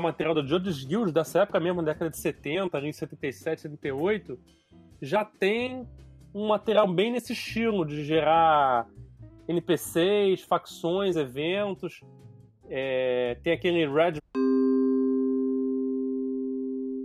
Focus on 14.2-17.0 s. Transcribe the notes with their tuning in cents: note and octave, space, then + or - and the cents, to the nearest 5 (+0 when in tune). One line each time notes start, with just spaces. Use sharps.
C4 +0 G4 +25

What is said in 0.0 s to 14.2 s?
o material do Judges Guild dessa época mesmo, década de 70, ali em 77, 78, já tem um material bem nesse estilo, de gerar NPCs, facções, eventos. É, tem aquele Red